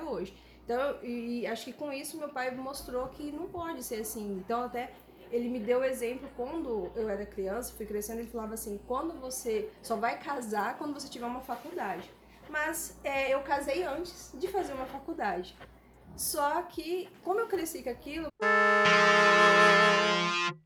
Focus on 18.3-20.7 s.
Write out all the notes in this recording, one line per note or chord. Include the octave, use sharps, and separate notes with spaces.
G#3 A4
F3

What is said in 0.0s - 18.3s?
hoje. Então, e, acho que com isso meu pai mostrou que não pode ser assim. Então até ele me deu o exemplo quando eu era criança, fui crescendo, ele falava assim: quando você só vai casar quando você tiver uma faculdade. Mas é, eu casei antes de fazer uma faculdade. Só que, como eu cresci com aquilo